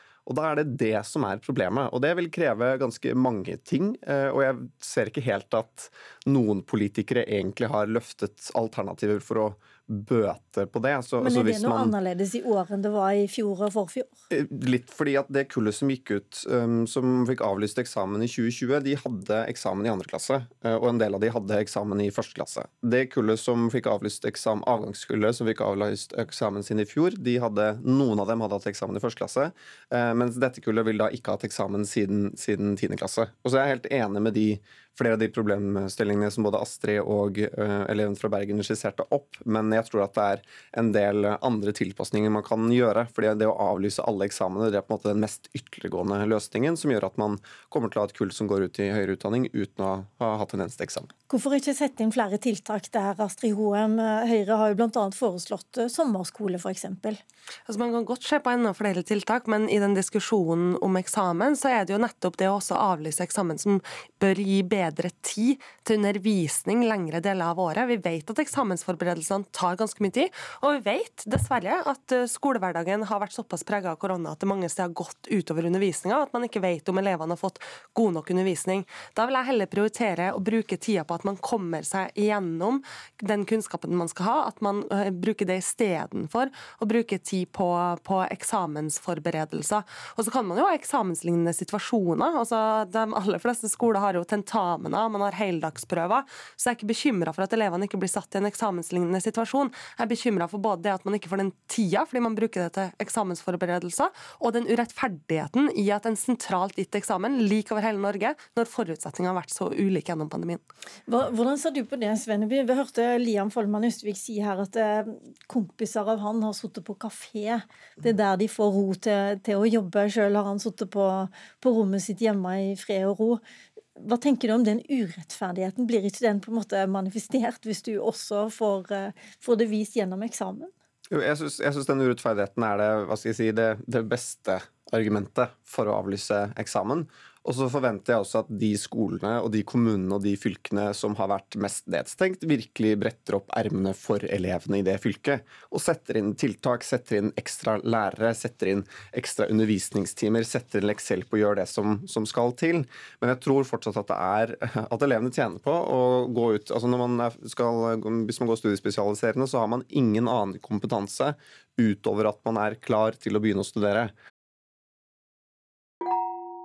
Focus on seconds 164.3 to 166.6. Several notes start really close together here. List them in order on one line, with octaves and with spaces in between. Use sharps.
F4 F#5 A#5